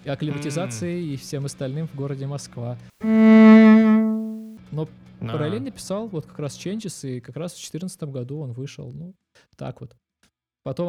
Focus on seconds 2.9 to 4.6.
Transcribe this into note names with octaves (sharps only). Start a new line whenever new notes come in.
A3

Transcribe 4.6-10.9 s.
Но Да. параллельно писал вот как раз Changes, и как раз в 2014 году он вышел, ну, так вот. Потом,